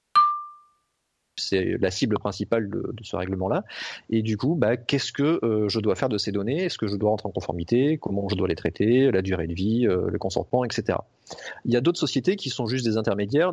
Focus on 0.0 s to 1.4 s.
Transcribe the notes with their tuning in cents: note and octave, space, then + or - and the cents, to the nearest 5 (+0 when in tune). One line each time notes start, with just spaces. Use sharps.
D6 +20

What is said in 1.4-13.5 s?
C'est la cible principale de, ce règlement-là. Et du coup, bah, qu'est-ce que euh, je dois faire de ces données? Est-ce que je dois rentrer en conformité? Comment je dois les traiter? La durée de vie, euh, le consentement, etc. Il y a d'autres sociétés qui sont juste des intermédiaires.